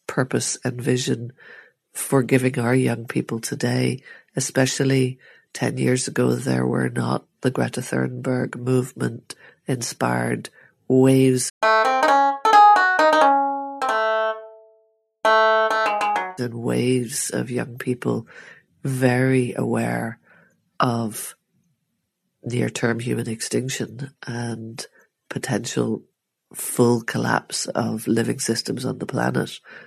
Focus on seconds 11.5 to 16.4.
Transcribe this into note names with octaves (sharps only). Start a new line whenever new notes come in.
A3
C4
D#4
C#4
A4
G#4
F#4
D#4
D#4
C#4
C4
A3
A3
A3
G#3
G#3
F#3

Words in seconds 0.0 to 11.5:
purpose and vision for giving our young people today, especially 10 years ago, there were not the Greta Thunberg movement inspired waves